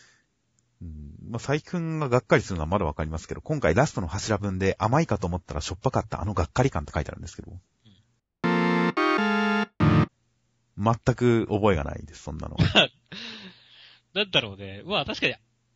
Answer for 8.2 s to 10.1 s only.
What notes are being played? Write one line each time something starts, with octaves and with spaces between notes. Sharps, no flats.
F3 A#3 C4 A4
D#4 F4 G4 C#6
G#3 A4 F5
F2 A2 D3 D#3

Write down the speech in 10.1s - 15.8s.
全く覚えがないです、そんなの。なんだろうね。まあ確かに、